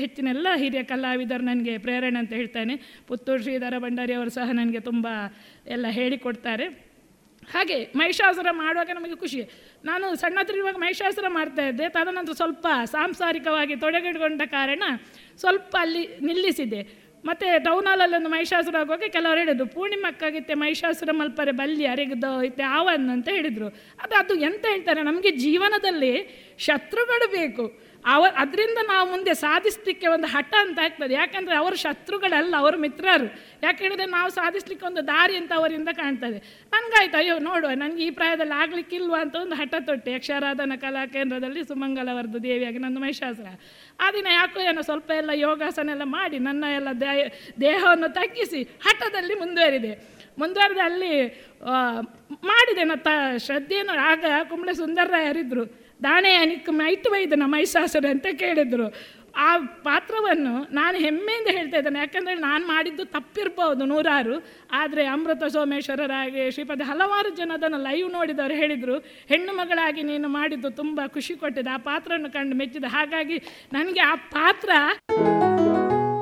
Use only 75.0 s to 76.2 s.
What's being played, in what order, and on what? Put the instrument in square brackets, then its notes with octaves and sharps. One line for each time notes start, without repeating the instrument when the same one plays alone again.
[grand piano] A4
E3 G#3
G#4
G#2 F#4
E4
G#3 B3
F#4
B2 G#4